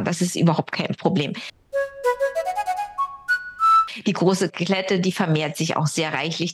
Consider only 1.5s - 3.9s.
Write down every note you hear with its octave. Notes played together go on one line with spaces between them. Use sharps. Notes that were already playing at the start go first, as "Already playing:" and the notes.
C#5
B4
C#5
E5
F#5
G#5
F#5
G#5
C#6
F#6
E6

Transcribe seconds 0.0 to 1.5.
Das ist überhaupt kein Problem.